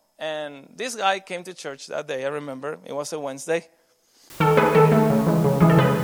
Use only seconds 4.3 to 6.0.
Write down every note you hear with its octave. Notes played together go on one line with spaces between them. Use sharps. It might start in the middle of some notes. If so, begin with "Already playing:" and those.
D#3 A4
A3 G#4 B4
D#3 A4
A3
C#3
E3 G#3
C#3
E3 G#3 G#4
A4
C#3 G#4 B4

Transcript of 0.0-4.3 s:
And this guy came to church that day, I remember. It was a Wednesday.